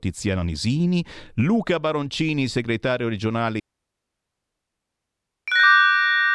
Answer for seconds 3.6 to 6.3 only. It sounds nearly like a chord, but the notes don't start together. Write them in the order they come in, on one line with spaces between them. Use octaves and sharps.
D7 F#6 A#6 G6 D6